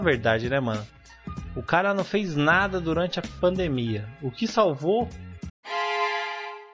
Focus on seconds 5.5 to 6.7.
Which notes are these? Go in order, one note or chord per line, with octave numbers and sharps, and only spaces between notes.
G#4 F5 A5 C6 B6 D7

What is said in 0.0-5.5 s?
verdade, né, mano? O cara não fez nada durante a pandemia. O que salvou